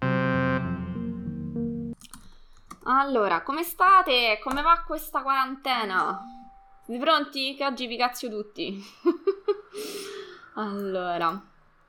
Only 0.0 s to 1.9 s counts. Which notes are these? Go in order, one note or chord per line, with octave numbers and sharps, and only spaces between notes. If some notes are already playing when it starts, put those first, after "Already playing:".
C3 F#3
F2
F2
A#3
D#3
A#3